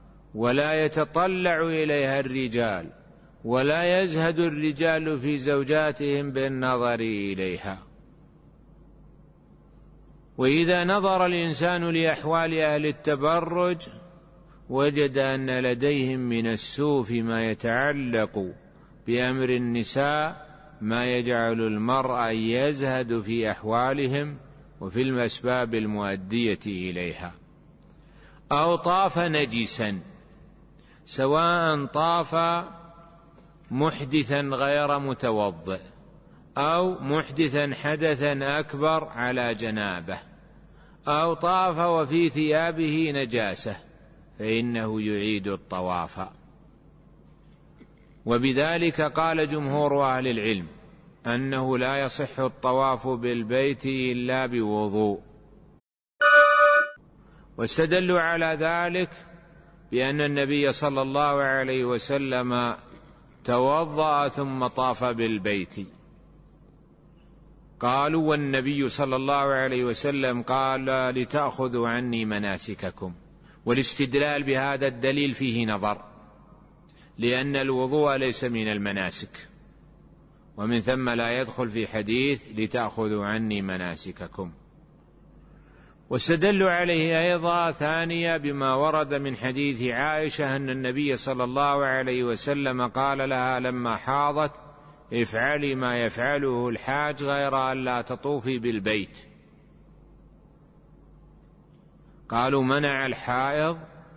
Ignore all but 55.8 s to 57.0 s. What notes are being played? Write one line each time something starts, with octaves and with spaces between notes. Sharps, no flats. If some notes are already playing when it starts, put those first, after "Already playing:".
D5 D#6 F#6